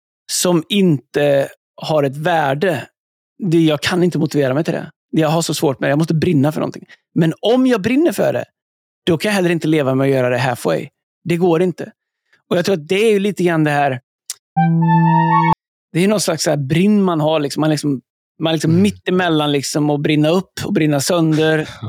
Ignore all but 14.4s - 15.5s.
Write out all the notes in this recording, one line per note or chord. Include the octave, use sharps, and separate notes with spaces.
E3 G5
A5
E3
A#5
C#6